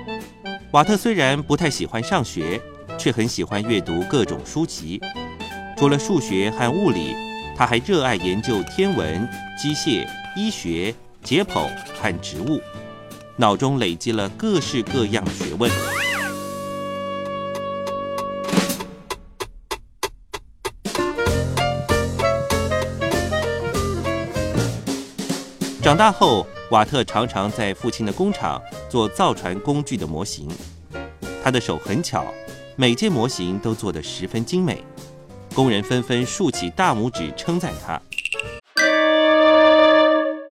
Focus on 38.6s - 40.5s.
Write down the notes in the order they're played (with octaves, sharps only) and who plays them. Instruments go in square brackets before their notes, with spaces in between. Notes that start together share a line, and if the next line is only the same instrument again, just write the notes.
[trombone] D#4 [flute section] C#5 [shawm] D5 [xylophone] G6 B6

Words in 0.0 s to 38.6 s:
瓦特虽然不太喜欢上学，却很喜欢阅读各种书籍。除了数学和物理，他还热爱研究天文、机械、医学、解剖和植物。脑中累积了各式各样的学问。长大后，瓦特常常在父亲的工厂做造船工具的模型。他的手很巧，每件模型都做得十分精美，工人纷纷竖起大拇指称赞他。